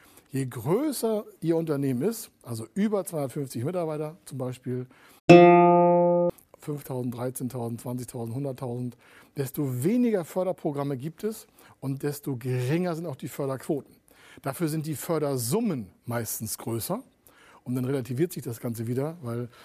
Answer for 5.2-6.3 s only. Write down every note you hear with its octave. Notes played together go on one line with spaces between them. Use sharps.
F3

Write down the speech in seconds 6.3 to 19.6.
5.000, 13.000, 20.000, 100.000, desto weniger Förderprogramme gibt es und desto geringer sind auch die Förderquoten. Dafür sind die Fördersummen meistens größer. Und dann relativiert sich das Ganze wieder, weil